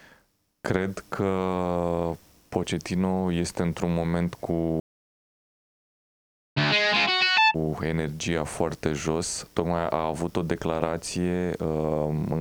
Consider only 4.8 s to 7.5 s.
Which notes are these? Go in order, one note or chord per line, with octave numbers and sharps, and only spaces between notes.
D2
G#3
G#3 F4
F#4
F#4
A5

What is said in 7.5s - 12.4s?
energia foarte jos. Tocmai a avut o declarație uh,